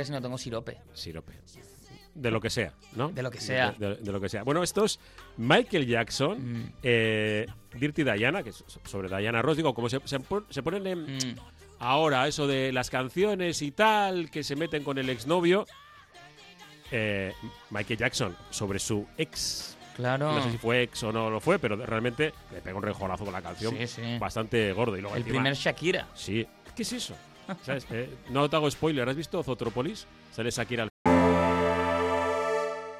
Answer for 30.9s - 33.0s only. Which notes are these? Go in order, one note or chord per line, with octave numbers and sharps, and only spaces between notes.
F2 A4 D5 E5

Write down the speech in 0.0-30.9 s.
sino tengo sirope. Sirope. De lo que sea, ¿no? De lo que sea. De, de- de lo que sea. Bueno, esto es Michael Jackson, Mm. eh, Dirty Diana, que es sobre Diana Ross. Digo, como se, se pon- se ponen en- Mm, ahora eso de las canciones y tal, que se meten con el exnovio. Eh, Michael Jackson, sobre su ex. claro. No sé si fue ex o no lo fue, pero realmente le pega un rejonazo con la canción. Sí, sí. Bastante gordo. Y luego el encima- primer Shakira. Sí. ¿Qué es eso? ¿Sabes? Eh, no te hago spoiler. ¿Has visto Zotropolis? Sale Shakira al